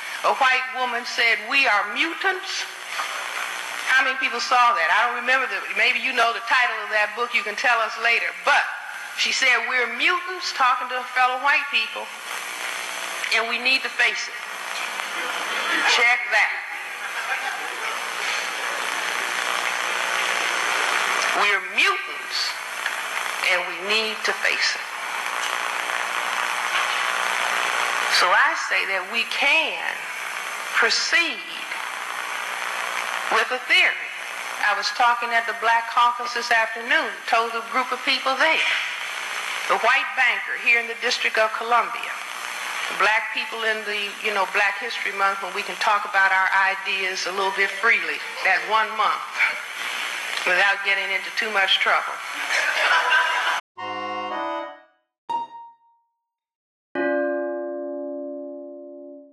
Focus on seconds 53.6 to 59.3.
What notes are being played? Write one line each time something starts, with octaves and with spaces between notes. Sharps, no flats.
G#2 F#4 A#5 C6
D4 E4 D#5 F#5
A#5
C#4 F4 D5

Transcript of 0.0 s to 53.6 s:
A white woman said, we are mutants. How many people saw that? I don't remember the, maybe you know the title of that book, you can tell us later. But she said, we're mutants talking to fellow white people, and we need to face it. Check that. We're mutants, and we need to face it. So I say that we can proceed with a theory. I was talking at the Black Caucus this afternoon, told a group of people there. The white banker here in the District of Columbia. Black people in the, you know, Black History Month when we can talk about our ideas a little bit freely. That one month without getting into too much trouble.